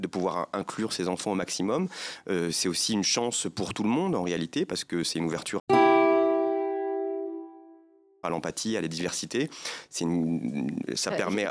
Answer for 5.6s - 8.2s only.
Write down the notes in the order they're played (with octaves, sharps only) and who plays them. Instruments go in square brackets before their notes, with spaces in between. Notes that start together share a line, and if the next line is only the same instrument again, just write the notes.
[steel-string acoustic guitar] E4 G4